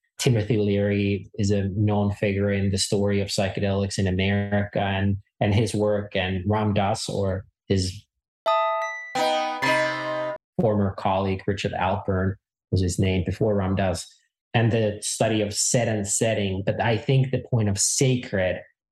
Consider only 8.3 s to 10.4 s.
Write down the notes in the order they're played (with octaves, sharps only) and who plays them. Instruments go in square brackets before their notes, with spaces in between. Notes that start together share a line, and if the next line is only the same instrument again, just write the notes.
[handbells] E5 A5 D#6
B6
[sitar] B3 D#4 [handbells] G5
[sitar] C3 D#4 [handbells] B5 A6 C7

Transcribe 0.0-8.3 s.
Timothy Leary is a known figure in the story of psychedelics in America and, and his work, and Ram Dass, or his